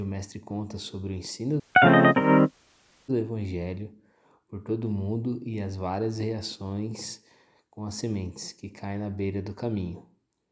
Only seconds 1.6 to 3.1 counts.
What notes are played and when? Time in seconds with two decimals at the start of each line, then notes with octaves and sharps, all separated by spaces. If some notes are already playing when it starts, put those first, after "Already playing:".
1.76 F#5
1.82 C#3 F3 A3 C4 F5
1.94 D#5
2.05 D#5
2.16 D#3 G3 C4 A#4